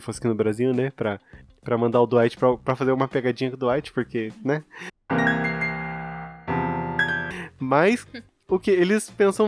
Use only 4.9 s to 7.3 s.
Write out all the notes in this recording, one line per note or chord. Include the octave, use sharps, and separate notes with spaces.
C2 C3 E3 A#3
A#6
G#6
C7
C7
E2 C3 F3
G#6
G6